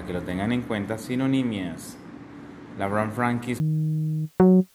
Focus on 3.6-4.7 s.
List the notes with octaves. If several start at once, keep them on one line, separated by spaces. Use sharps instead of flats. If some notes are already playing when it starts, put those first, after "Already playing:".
Already playing: D#3
F#3